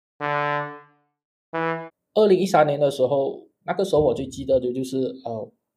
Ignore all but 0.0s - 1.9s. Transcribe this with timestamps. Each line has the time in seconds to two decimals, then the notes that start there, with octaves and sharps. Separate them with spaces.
0.21 D3
1.53 E3